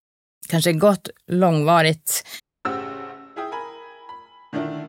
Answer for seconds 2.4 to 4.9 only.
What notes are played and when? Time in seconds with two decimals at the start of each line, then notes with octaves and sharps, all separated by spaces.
2.65 A1 C#3 G4 C5 F#5 E6
3.36 E4 G#4 E5 G5 D#6
3.51 A#4 G#5 B5
4.09 B5
4.53 D3 D#3 A3 D4 E4